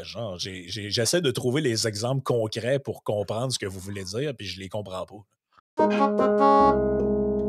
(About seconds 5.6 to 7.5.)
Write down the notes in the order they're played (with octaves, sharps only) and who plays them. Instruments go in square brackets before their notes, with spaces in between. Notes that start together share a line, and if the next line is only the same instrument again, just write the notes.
[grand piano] G#3 [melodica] D#4
[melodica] C#4
[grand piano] G#3 [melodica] C4
[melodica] C#4
[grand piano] C2
G#3